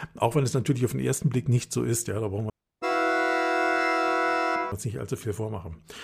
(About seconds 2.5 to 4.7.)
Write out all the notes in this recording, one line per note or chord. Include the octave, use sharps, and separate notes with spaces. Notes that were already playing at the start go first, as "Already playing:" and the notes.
E4 F#4 B4 F5 E6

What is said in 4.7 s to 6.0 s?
uns nicht allzu viel vormachen.